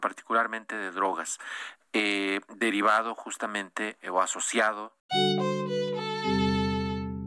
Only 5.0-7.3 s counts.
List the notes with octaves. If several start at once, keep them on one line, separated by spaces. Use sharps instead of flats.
D3 G3 D4 F#4 A4 F#5
C5
B4
A4
E2 C3 G3 C4 G4